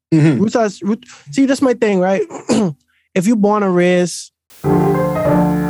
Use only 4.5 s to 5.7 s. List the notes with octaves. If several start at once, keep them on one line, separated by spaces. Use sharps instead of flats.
D2 D3 F3 G4
F4
G4
C5
D#5
D2 D3 F3 D5